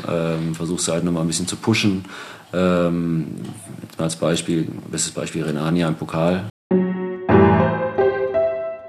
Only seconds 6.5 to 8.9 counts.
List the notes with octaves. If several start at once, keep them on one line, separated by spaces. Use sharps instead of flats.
F#3
F#2 A2 E3 G3
C5
G4 C5
E5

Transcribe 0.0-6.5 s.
Ähm, versuchst du halt nochmal ein bisschen zu pushen. Ähm, als Beispiel, bestes Beispiel Renania im Pokal.